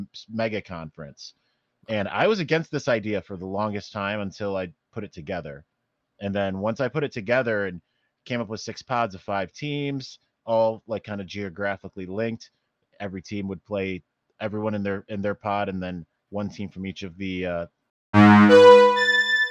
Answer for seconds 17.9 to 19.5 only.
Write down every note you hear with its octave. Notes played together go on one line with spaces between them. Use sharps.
G#2
B4
A6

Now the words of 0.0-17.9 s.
mega conference. And I was against this idea for the longest time until I put it together. And then once I put it together and came up with six pods of five teams, all like kind of geographically linked, every team would play everyone in their in their pod, and then one team from each of the uh,